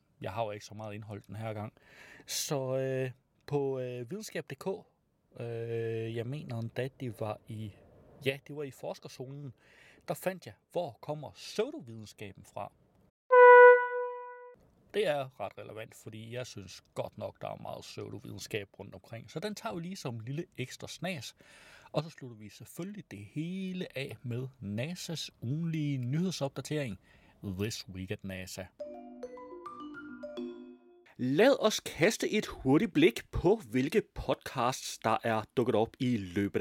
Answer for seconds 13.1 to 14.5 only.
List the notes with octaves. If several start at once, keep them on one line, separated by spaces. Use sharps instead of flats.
B4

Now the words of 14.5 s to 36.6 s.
Det er ret relevant, fordi jeg synes godt nok, der er meget pseudovidenskab rundt omkring. Så den tager vi lige som en lille ekstra snas. Og så slutter vi selvfølgelig det hele af med NASA's ugenlige nyhedsopdatering. This Week at NASA. Lad os kaste et hurtigt blik på, hvilke podcasts, der er dukket op i løbet